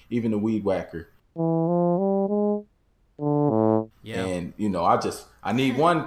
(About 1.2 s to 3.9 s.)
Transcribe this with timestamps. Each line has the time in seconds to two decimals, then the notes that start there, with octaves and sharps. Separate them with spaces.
1.37 E3
1.68 F3
1.98 G3
2.28 G#3
3.20 D3
3.50 A2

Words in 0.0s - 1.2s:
Even the weed whacker.